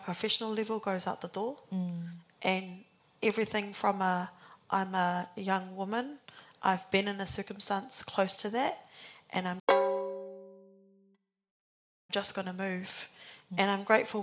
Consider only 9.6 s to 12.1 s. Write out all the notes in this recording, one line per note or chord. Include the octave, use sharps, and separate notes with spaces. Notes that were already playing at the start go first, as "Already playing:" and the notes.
G3 C#5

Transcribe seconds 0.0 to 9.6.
professional level goes out the door. And everything from a, I'm a young woman, I've been in a circumstance close to that, and I'm